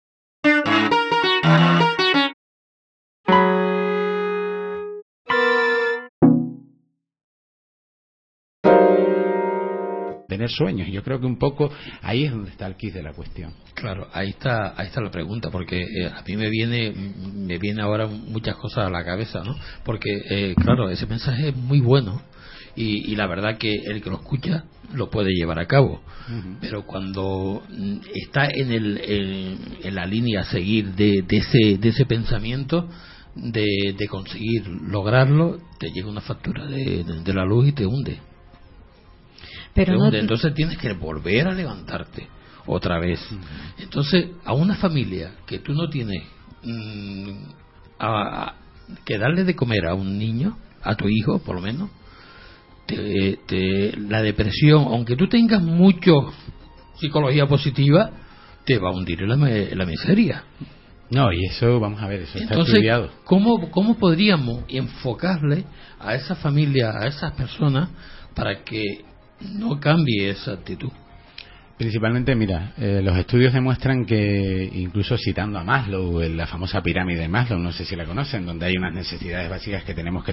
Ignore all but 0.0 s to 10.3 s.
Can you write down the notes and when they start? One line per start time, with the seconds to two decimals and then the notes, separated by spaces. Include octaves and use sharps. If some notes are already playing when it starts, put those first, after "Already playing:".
0.44 D4
0.66 G#2
0.91 A#4
1.11 A#4
1.23 F#4
1.43 D#2
1.58 E2
1.80 A#4
1.99 F#4
2.14 C#4
3.28 F#3 G#4 B5
5.30 B3 A#4 B5 C6 D6 E6 F6 A6
6.22 C3 E3 B3 C#4 E4
8.64 F#3 G3 D#4 A#4 C5 F5